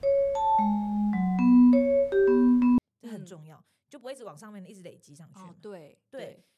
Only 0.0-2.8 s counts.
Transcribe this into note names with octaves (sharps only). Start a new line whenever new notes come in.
C#5
A5
G#3
F#3
B3
C#5
G4
B3
B3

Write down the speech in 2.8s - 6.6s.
这很重要，就不会一直往上面一直累积上去。对对，